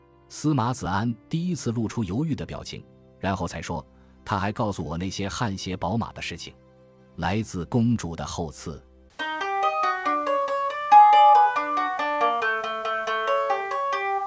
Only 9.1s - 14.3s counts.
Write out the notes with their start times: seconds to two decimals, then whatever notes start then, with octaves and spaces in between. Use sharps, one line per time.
9.19 D#4
9.41 G4
9.63 D#5
9.83 F#4
10.06 D4
10.27 C#5
10.48 C#5
10.70 D5
10.92 G#4
11.13 D5
11.35 B4
11.56 D4
11.77 F#4
11.99 D4
12.21 A#3
12.42 A3
12.64 A3
12.85 A3
13.07 A3
13.27 C#5
13.50 G4
13.71 C#5
13.93 G4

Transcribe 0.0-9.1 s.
司马子安第一次露出犹豫的表情，然后才说：“他还告诉我那些汗血宝马的事情，来自公主的后赐。”